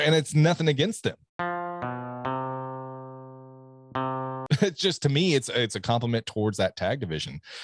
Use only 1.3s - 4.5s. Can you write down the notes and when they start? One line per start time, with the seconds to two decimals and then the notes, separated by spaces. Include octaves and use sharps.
1.39 F3
1.82 B2
2.25 C3
3.95 C3